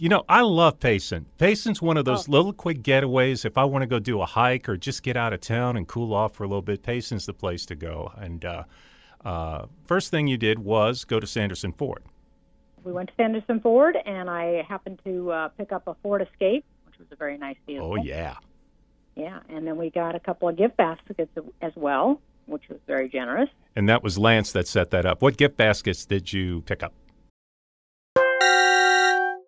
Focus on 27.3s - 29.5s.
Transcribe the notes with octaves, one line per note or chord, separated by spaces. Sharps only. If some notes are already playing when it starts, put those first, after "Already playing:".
C5
F#4 G5 F6 A#6 B6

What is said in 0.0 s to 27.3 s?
You know, I love Payson. Payson's one of those little quick getaways. If I want to go do a hike or just get out of town and cool off for a little bit, Payson's the place to go. And uh, uh, first thing you did was go to Sanderson Ford. We went to Sanderson Ford, and I happened to uh, pick up a Ford Escape, which was a very nice vehicle. Oh, yeah. Yeah, and then we got a couple of gift baskets as well, which was very generous. And that was Lance that set that up. What gift baskets did you pick up?